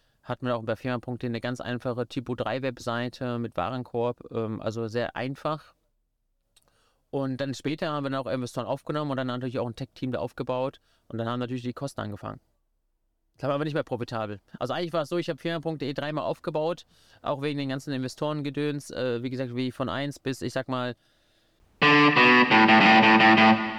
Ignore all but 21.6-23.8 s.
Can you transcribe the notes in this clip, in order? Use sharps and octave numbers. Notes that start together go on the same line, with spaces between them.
D3
B2
A2
A2
G2
A2
A2
A2
A2